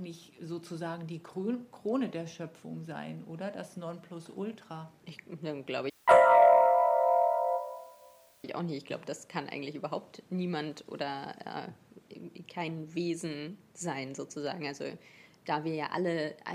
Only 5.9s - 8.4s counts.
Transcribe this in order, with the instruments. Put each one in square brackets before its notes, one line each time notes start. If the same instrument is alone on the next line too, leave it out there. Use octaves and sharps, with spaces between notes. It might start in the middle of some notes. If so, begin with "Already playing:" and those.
[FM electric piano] C5 D5 E5 F5 A#5 B5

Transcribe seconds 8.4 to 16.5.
ich auch nicht. Ich glaube, das kann eigentlich überhaupt niemand oder äh, kein Wesen sein, sozusagen. Also da wir ja alle